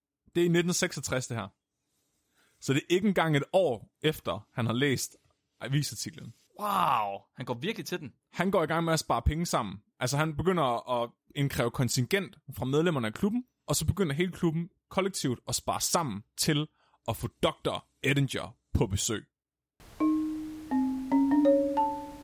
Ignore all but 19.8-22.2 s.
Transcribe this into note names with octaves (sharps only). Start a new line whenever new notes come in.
D#4
C4
C#4
D4
C#5
A5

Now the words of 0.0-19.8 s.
Det er i 1966, det her. Så det er ikke engang et år efter, han har læst avisartiklen. Wow, han går virkelig til den. Han går i gang med at spare penge sammen. Altså han begynder at indkræve kontingent fra medlemmerne af klubben, og så begynder hele klubben kollektivt at spare sammen til at få Dr. Edinger på besøg.